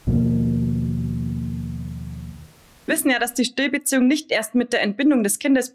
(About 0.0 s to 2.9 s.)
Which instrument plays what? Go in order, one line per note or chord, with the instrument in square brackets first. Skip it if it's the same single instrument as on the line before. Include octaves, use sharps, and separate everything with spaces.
[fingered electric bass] D#2 B2 F3 A#3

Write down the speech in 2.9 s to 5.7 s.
wissen ja, dass die Stillbeziehung nicht erst mit der Entbindung des Kindes